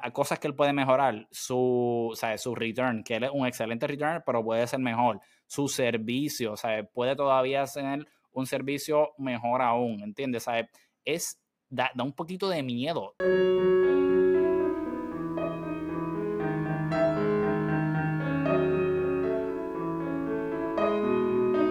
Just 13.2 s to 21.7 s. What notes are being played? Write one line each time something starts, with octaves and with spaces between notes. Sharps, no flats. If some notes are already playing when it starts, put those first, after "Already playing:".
Already playing: F#3 C#5
F#3
F#3
C#4
F#3
E4
D#4
B3
E3
E3 D#5
D#4
E3
G#3
D#3
D#3
D#3 E5
G#3
D#3
D#3
D#3
C#4
F#3 D#5
F#3
C#4
A3 E5
E4
E3
C#4
A3
E4
G#3 D#5
B2
B2
D#4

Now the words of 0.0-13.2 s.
cosas que él puede mejorar, su, sea, su return, que él es un excelente return, pero puede ser mejor. Su servicio, sea, puede todavía tener un servicio mejor aún, ¿entiendes? Es, da, da un poquito de miedo